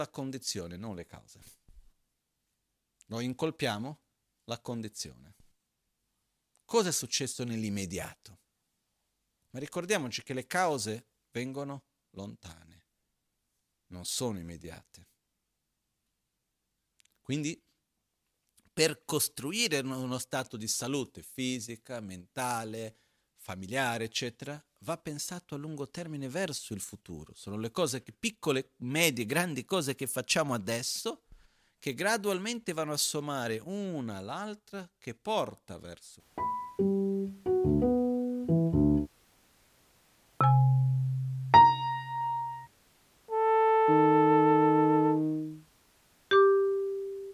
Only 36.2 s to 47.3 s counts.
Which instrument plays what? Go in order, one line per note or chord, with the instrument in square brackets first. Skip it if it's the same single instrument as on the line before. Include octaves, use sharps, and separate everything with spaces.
[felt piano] B5
G3
F#4
D2
B3
E3
D2
[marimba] C3 G#5
[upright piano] A#5
[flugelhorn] A4
[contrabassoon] D#3
[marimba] G4 D6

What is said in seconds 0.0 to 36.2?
la condizione, non le cause. Noi incolpiamo la condizione. Cosa è successo nell'immediato? Ma ricordiamoci che le cause vengono lontane, non sono immediate. Quindi per costruire uno stato di salute fisica, mentale, familiare, eccetera, va pensato a lungo termine verso il futuro. Sono le cose che, piccole, medie, grandi cose che facciamo adesso che gradualmente vanno a sommare una all'altra che porta verso